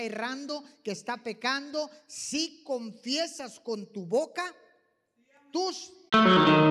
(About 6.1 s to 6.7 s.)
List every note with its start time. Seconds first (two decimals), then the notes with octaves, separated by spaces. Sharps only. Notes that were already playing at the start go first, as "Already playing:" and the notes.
6.14 A3
6.25 F#3
6.37 D#3
6.47 D#3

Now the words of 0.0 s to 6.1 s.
errando, que está pecando, si confiesas con tu boca tus